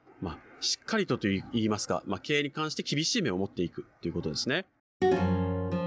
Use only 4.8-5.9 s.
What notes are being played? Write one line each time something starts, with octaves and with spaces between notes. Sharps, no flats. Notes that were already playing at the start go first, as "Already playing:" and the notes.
F#4
F#2 F3 C#4 F4
F3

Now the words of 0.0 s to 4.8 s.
まあ、しっかりとと言いますか、まあ、経営に関して厳しい目を持っていくということですね。